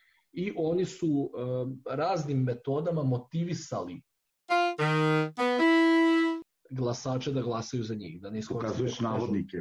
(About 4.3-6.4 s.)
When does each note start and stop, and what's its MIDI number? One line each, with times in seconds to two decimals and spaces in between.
4.50 4.70 65
4.79 5.23 51
5.39 5.55 59
5.59 6.39 64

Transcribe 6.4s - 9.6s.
glasače da glasaju za njih, da ne težu- navodnike.